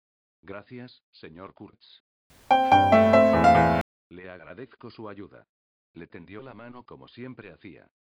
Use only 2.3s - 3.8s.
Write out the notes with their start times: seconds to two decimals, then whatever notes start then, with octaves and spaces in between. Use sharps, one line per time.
2.51 C4 G5
2.71 G2 G5
2.92 A3 E5
3.13 C4 E5
3.33 E2
3.44 F5
3.55 E2